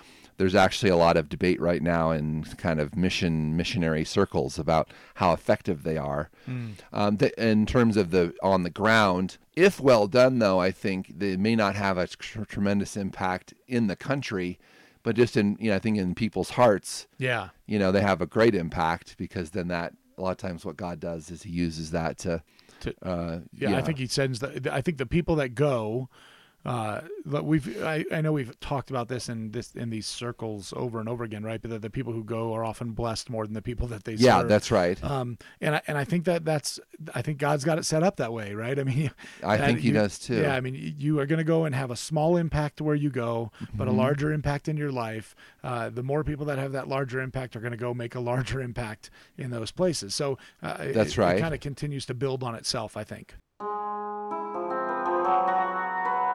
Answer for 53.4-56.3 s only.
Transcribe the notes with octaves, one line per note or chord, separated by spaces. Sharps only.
G#3
E4
F3
C4
B4
F3
F#3
F#4
B4